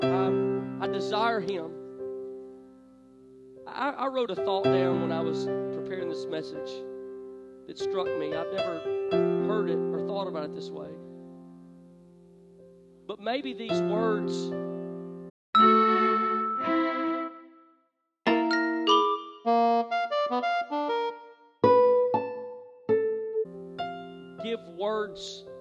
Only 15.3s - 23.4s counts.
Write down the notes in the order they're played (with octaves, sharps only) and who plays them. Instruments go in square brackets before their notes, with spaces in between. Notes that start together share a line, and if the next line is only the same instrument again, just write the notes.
[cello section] A3 F#4 A4 [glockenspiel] E6
[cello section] C4 E4
[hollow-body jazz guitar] A#3 E4 A#4 [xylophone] A6
[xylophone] F6 A#6
[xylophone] G#4 B5 G7 [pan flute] D6
[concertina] A#3
F5
D5
B3
F5
D4
A#4
[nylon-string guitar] B4
A5
A4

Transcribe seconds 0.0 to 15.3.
I, I desire Him. I, I wrote a thought down when I was preparing this message that struck me. I've never heard it or thought about it this way. But maybe these words